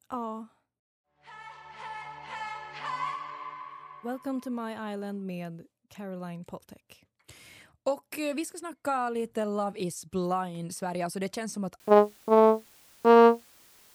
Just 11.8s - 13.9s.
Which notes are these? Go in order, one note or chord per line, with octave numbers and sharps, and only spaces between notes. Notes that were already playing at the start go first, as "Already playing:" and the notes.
G#3
A3
A#3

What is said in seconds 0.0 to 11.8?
Ja. Welcome to my island med Caroline Poltek. Och eh, vi ska snacka lite Love is blind Sverige, alltså det känns som att